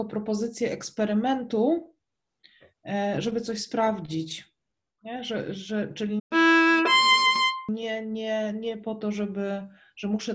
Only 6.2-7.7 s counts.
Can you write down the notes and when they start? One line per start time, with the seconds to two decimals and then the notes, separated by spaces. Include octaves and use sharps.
6.33 E4
6.88 C6